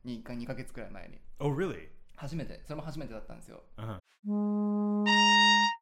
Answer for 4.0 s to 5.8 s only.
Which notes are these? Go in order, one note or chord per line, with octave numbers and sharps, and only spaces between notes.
G#3
A#5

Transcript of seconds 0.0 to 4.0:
2, か2ヶ月くらい前に。Oh really? 初めてそれも初めてだったんですよ、うん。